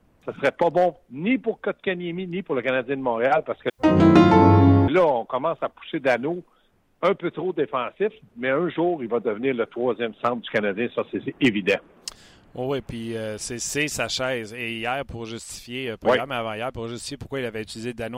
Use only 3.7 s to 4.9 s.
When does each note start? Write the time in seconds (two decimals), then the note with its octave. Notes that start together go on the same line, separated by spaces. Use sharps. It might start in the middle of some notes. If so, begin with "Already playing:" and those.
3.83 F#2 D#3 F#3 A3 C4 D#4
4.00 E4
4.15 F4
4.31 G2 E3 G#3 C#4 A4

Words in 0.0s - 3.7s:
ce serait pas bon ni pour Kotkaniemi, ni pour le Canadien de Montréal, parce que